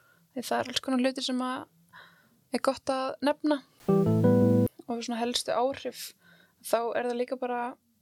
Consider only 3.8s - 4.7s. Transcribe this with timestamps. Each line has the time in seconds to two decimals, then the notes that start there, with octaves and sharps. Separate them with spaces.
3.88 E3 G3 G4
4.06 A2 A3 A4
4.24 G3 B3 B4
4.42 A2